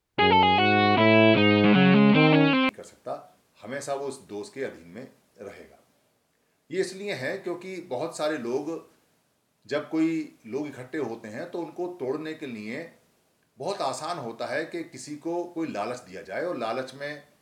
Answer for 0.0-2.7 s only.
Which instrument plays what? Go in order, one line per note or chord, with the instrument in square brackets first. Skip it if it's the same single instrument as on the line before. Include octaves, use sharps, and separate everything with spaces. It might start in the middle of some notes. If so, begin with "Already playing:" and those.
[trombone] F#2 [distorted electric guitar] G#4
[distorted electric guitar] A4
G#4
[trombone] G#2 [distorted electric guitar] F#4
[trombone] A2 [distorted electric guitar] E4
[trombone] G#2 [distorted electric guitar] D#4
[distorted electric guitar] G#3
[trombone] C#3 [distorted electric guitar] F#3
[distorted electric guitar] G#3
[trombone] D#3 [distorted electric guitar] C4
[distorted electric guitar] C#4
C4